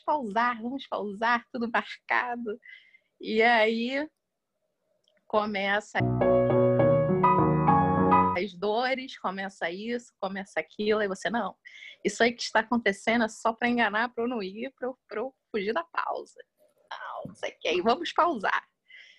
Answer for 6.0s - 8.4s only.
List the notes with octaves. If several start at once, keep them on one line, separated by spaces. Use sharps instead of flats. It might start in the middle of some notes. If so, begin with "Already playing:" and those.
Already playing: B1
B2 C#5
B2 C#5
D#2 C#5
F#3
B5 D#6
D#2
F#2 G#5 C#6
F#2
B5 D#6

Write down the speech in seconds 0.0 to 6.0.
pausar, vamos pausar, tudo marcado. E aí começa